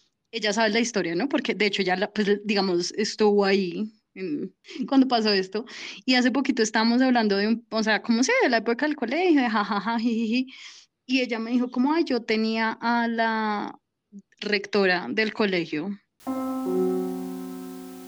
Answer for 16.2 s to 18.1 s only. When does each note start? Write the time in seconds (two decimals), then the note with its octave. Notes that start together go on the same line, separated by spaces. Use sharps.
16.27 C4
16.66 F#3